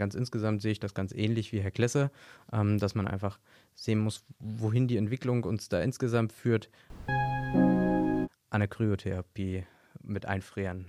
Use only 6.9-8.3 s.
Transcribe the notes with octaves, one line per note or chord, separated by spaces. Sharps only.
C3 G#5
F#3 C4 D#4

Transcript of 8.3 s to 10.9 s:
an der Kryotherapie mit einfrieren.